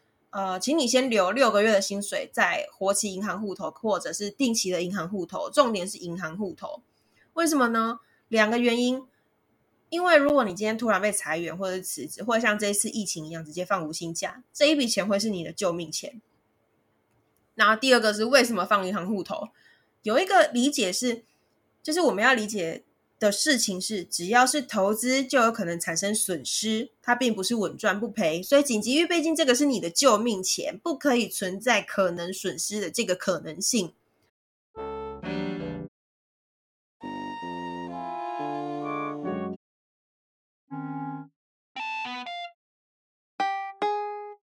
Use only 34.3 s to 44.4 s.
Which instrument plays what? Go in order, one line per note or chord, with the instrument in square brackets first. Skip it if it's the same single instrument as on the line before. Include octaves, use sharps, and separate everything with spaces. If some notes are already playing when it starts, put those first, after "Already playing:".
[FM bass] C#2 [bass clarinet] A4
[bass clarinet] D2 [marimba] E3 A#3 [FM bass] F#3 [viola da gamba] G3 D4
[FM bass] G#1 [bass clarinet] D#2 [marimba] C#3 E3 B4
[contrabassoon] G1 [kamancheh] A#5
[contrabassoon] F2
[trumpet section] E4 G#5 [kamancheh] F4
[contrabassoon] D3
[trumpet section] G#3 C#6 D6
[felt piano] F#2 F#3 G#3 [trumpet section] F#4 G4 C#5
[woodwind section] D#3 C4 C#4
[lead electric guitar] C4 A5
B3
F5
[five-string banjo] G4
G#4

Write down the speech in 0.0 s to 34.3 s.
呃，请你先留六个月的薪水在活期银行户头，或者是定期的银行户头，重点是银行户头。为什么呢？两个原因。因为如果你今天突然被裁员，或者是辞职，或者像这一次疫情一样直接放无薪假，这一笔钱会是你的救命钱。然后第二个是为什么放银行户头？有一个理解是，就是我们要理解的事情是，只要是投资就有可能产生损失，它并不是稳赚不赔。所以紧急预备金这个是你的救命钱，不可以存在可能损失的这个可能性。